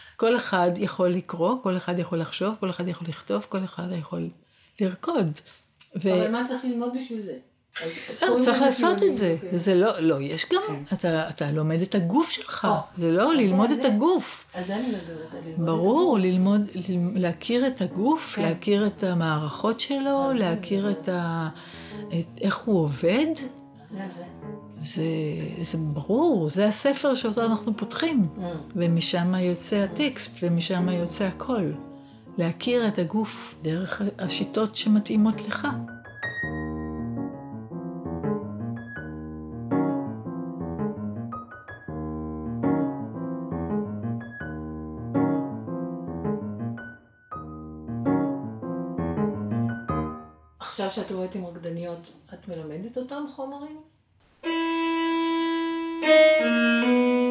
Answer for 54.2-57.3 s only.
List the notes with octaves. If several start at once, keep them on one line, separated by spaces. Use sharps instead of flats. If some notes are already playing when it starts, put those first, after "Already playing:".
E4
D#4
A#3
B3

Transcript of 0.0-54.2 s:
כל אחד יכול לקרוא, כל אחד יכול לחשוב, כל אחד יכול לכתוב, כל אחד יכול לרקוד. ו... אבל מה צריך ללמוד בשביל זה? לא, צריך לעשות את זה. אוקיי. זה לא, לא, יש גם, אתה, אתה לומד את הגוף שלך, זה לא ללמוד את הגוף. על זה אני מדברת, על ללמוד את ברור, הגוף. ללמוד, ל- להכיר את הגוף, כן. להכיר את המערכות שלו, להכיר את איך הוא עובד. זה זה. זה, זה ברור, זה הספר שאותו אנחנו פותחים, ומשם יוצא הטקסט, ומשם יוצא הכל. להכיר את הגוף דרך השיטות שמתאימות לך. עכשיו שאת עובדת עם רקדניות, את מלמדת אותם חומרים?